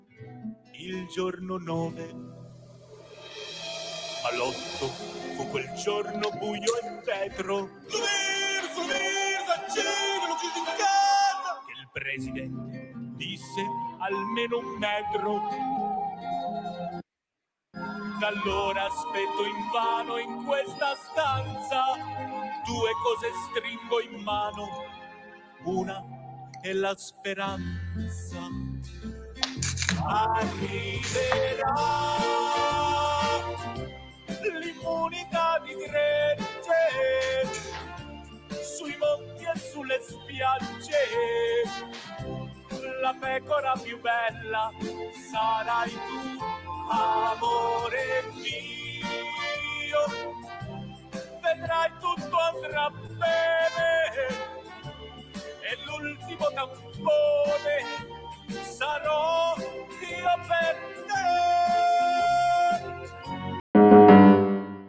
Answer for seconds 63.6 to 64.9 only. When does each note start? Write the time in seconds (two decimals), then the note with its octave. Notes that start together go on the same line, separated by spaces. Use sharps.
63.75 G#2
63.91 G#2
64.08 G2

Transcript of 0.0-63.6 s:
il giorno 9. Ma l'otto fu quel giorno buio e tetro. Sumir, sumir, accendilo, chiudi in casa. Che il presidente disse almeno un metro. Da allora aspetto invano in questa stanza. Due cose stringo in mano. Una è la speranza. Arriverà l'immunità di gregge sui monti e sulle spiagge la pecora più bella sarai tu amore mio. Vedrai tutto andrà bene e l'ultimo tampone sarò io per te